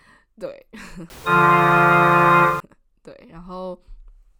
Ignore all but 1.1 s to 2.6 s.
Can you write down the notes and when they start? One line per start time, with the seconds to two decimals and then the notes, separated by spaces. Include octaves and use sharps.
1.26 D3 F3 F4 D#6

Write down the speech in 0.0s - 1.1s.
对